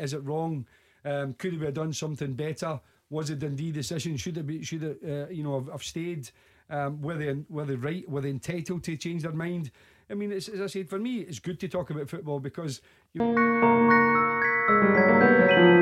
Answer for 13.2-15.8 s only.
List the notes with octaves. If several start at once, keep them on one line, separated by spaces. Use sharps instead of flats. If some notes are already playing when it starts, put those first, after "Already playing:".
Already playing: A#3
C#6 F#6 A#6 C#7
A#3 A#5
C#6 F#6 A#6 C#7
E6
G#6 B6
G#3 E6
G3
F#3 G#6 B6
A#3
B3 G6
F#3
B6 D#7 F#7
F3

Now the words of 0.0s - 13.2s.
Is it wrong? Um, could we have done something better? Was it Dundee decision? Should it be should it uh, you know have, have stayed um, were they were they right? Were they entitled to change their mind I mean, as I said, for me, it's good to talk about football because you